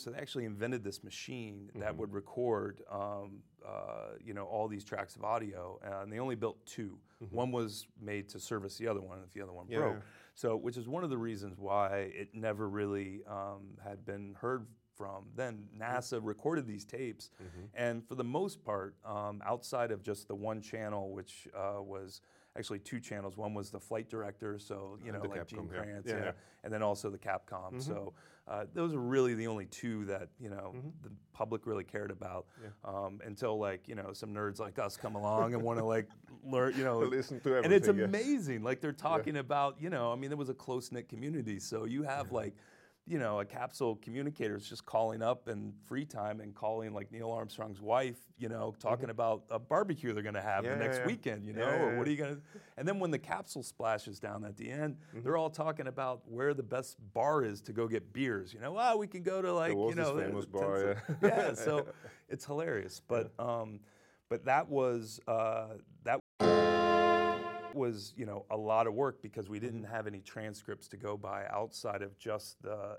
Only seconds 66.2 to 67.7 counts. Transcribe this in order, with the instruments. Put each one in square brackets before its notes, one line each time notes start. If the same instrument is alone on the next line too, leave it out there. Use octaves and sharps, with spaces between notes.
[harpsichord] F2 G#2 [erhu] F4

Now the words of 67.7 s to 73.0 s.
was you know a lot of work because we didn't have any transcripts to go by outside of just the